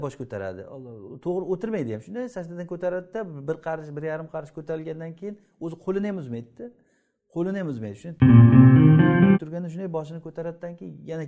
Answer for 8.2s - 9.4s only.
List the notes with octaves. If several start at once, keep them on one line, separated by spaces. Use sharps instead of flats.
C3
A#2
C3
D#3
F3
G3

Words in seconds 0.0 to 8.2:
bosh ko'taradi. To'g'ri o'tirmaydi ham shunday sajdadan ko'taradida bir qarish bir yarim qarish ko'tarilgandan keyin o'zi qo'lini ham uzmaydida. Qo'lini ham uzmaydi. Shunday